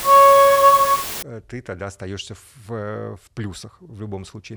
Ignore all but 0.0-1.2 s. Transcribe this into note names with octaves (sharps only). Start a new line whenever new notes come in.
C#5 C#6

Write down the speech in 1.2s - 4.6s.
ты тогда остаешься в, в плюсах в любом случае.